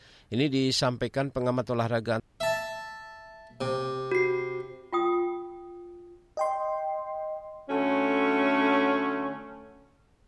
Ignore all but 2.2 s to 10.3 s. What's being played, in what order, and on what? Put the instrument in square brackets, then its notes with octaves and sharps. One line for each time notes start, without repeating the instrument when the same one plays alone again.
[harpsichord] E5 A5
C3
[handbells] F#4 C7
[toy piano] F4 G5 D#6
[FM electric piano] D#5 G5 C6
[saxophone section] D3 F#3 A3 C#4